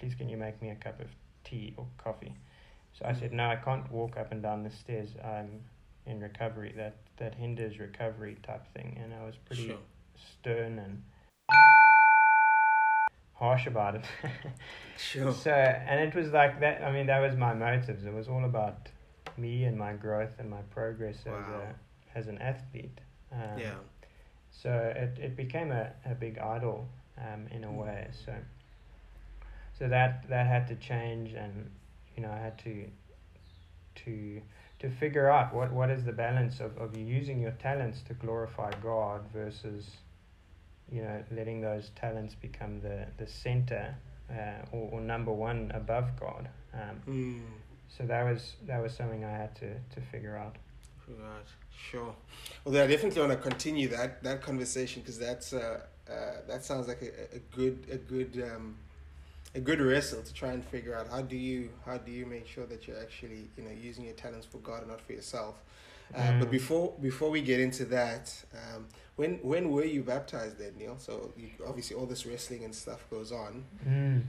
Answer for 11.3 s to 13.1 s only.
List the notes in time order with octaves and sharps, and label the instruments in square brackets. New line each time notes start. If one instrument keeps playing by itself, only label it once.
[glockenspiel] A5 F#6 D7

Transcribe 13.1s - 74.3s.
harsh about it. Sure. So, and it was like that. I mean, that was my motives. It was all about me and my growth and my progress as a as an athlete. Um, Yeah. So it, it became a, a big idol um, in a Mm. way. So so that that had to change, and you know I had to to to figure out what, what is the balance of, of using your talents to glorify God versus you know letting those talents become the the center uh, or, or number one above God. Um, Mm. so that was that was something I had to, to figure out. Right, sure. Well, I definitely want to continue that that conversation because that's uh, uh, that sounds like a, a good a good um, a good wrestle to try and figure out how do you how do you make sure that you're actually you know using your talents for God and not for yourself. Uh, But Mm. before before we get into that, um, when when were you baptized then, Neil? So you, obviously all this wrestling and stuff goes on, Mm.